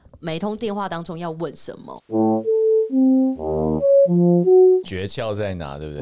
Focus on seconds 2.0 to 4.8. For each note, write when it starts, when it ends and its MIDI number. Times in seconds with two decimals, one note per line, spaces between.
2.12 2.37 45
2.47 2.83 69
2.92 3.31 60
3.38 3.79 39
3.80 4.07 73
4.08 4.40 53
4.45 4.76 66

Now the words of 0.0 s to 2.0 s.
每一通电话当中要问什么？